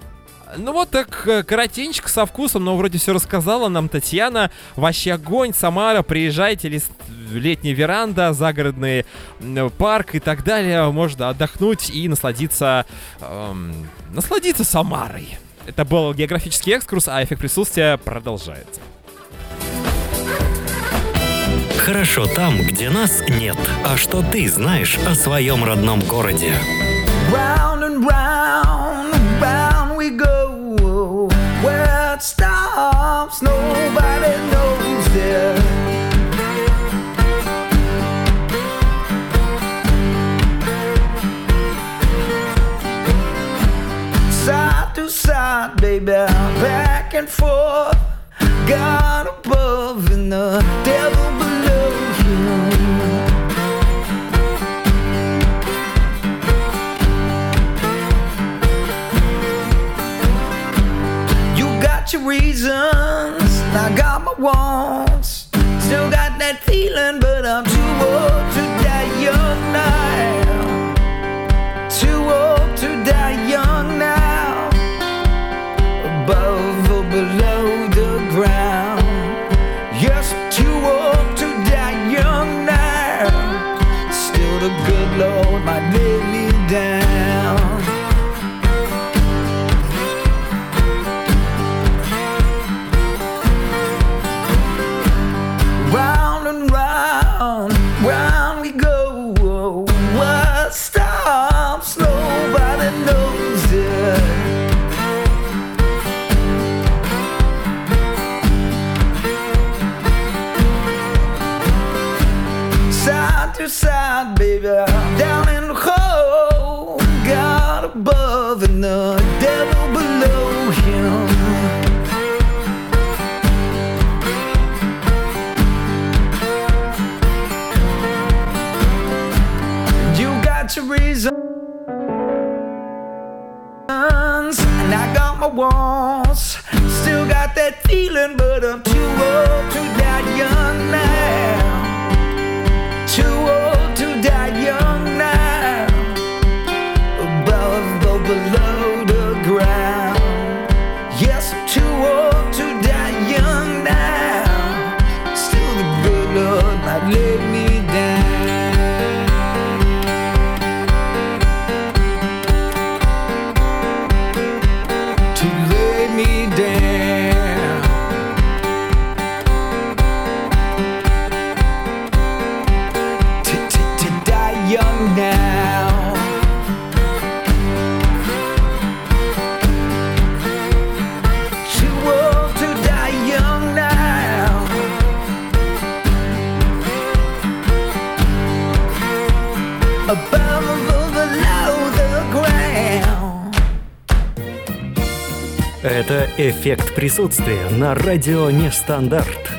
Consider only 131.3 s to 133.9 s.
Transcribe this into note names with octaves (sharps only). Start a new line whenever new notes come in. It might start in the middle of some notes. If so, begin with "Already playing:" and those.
Already playing: C#4 D4
B3
C#4
A3 A4
B3 B4
C#4 C#5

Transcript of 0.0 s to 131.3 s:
Ну вот так э, коротенько, со вкусом, но вроде все рассказала нам Татьяна. Вообще огонь, Самара, приезжайте, лист, летняя веранда, загородный парк и так далее. Можно отдохнуть и насладиться, эм, насладиться Самарой. Это был географический экскурс, а эффект присутствия продолжается. Хорошо там, где нас нет. А что ты знаешь о своем родном городе? Round and round and round we go. Where it stops, nobody knows it. Side to side, baby, back and forth. Above the devil below you. You got your reasons, I got my wants. Still got that feeling, but I'm too old